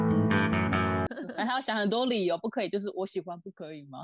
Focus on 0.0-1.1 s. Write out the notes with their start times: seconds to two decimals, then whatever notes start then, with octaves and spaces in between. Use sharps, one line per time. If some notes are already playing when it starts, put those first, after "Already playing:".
Already playing: A2 E3 A3
0.10 G#2
0.30 G2
0.52 F#2
0.72 F#2